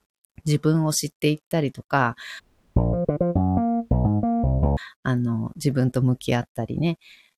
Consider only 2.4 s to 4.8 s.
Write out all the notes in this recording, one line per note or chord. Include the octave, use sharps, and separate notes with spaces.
A#1
F3
D3
F3
F#2
A#3
B1
G#2
A#3
C2
C#2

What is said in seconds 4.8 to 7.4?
あの、自分と向き合ったりね、